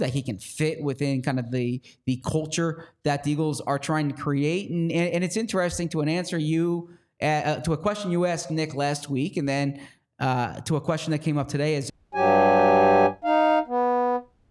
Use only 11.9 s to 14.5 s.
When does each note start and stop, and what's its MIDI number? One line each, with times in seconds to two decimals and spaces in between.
12.15 13.06 43
12.15 13.06 54
12.15 13.06 67
12.15 13.06 80
13.24 13.59 63
13.24 13.59 77
13.68 14.16 59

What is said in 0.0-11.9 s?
that he can fit within kind of the the culture that the Eagles are trying to create. And and, and it's interesting to an answer you uh, to a question you asked Nick last week, and then uh, to a question that came up today as